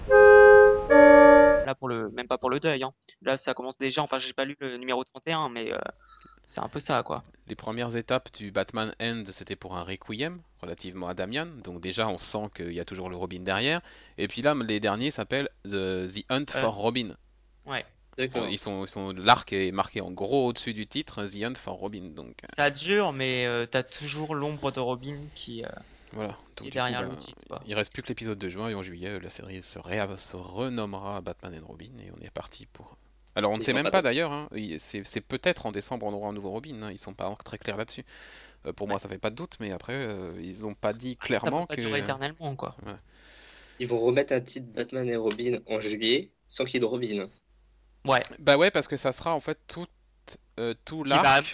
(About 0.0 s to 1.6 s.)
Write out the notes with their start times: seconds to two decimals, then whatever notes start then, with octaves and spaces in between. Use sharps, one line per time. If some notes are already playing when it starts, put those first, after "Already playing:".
0.10 G#4 C5
0.89 D4 A#4 C#5 D5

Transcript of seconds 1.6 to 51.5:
là pour le, même pas pour le deuil. Hein. Là, ça commence déjà. Enfin, j'ai pas lu le numéro 31, mais euh, c'est un peu ça, quoi. les premières étapes du Batman End, c'était pour un Requiem relativement à Damian, donc déjà on sent qu'il y a toujours le Robin derrière. Et puis là, les derniers s'appellent The, The Hunt Euh. for Robin. Ouais. D'accord. Ils sont, ils sont, l'arc est marqué en gros au-dessus du titre, The Hunt for Robin. Donc euh, Ça dure, mais euh, t'as toujours l'ombre de Robin qui, euh, voilà. qui est derrière coup, le titre. quoi. il reste plus que l'épisode de juin et en juillet, la série se, ré- se renommera Batman and Robin et on est parti pour. Alors on ne sait même pas d'ailleurs, hein, c'est peut-être en décembre on aura un nouveau Robin, hein, ils sont pas encore très clairs là-dessus. Euh, pour moi ça fait pas de doute, mais après euh, ils ont pas dit Ça clairement peut pas que. durer éternellement, quoi. Ils vont remettre un titre Batman et Robin en juillet sans qu'il y ait de Robin. Ouais. Bah ouais, parce que ça sera en fait tout, euh, tout qui va l'arc,